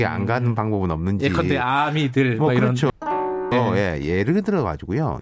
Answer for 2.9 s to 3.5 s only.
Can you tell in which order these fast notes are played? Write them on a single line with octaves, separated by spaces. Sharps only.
D#4 D4 F#3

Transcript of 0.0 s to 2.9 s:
안 가는 방법은 없는지. 예컨대 아미들 뭐, 뭐 그렇죠.